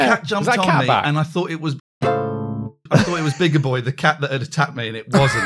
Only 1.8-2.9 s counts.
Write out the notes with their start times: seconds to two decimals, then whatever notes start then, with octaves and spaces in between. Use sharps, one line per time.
2.02 C#2 A2 G#4 A4 C5 F5